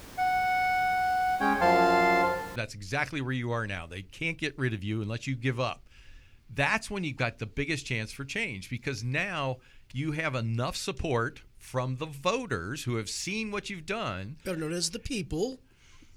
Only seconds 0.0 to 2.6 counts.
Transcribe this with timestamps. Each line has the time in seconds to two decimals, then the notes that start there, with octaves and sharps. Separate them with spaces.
0.18 F#5
1.40 G#3 C#4 C#5 G5
1.61 F#2 F3 F5 A5 C6